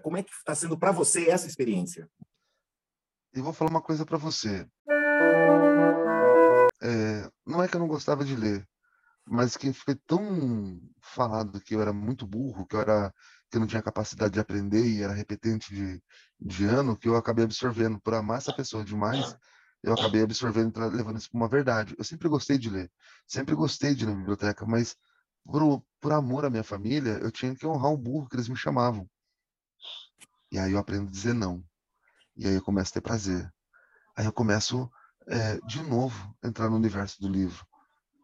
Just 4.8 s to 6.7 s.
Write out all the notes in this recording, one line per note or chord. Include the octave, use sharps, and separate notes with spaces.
D4 D5
D4
E3
E3
D4
D4
E3
E3
A3 B4
B2
E4
B2